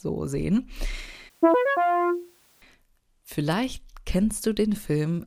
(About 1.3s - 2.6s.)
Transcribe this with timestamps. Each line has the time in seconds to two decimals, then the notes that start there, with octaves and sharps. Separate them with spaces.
1.43 E4
1.54 B4
1.65 C#5
1.77 F4